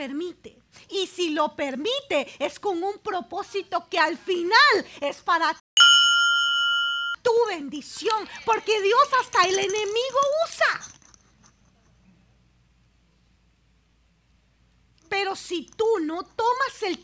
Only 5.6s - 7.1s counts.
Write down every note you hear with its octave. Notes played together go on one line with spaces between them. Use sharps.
F6 F#7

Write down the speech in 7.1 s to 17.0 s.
tu bendición. Porque Dios hasta el enemigo usa. Pero si tú no tomas el